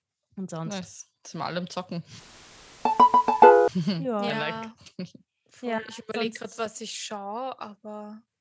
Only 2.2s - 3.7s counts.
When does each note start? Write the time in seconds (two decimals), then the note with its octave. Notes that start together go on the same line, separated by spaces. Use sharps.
2.85 A5
3.00 B5
3.14 B5
3.28 A5
3.42 F4 G#4 B4 A5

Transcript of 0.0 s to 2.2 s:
Und sonst. Nice. Sind wir alle am Zocken.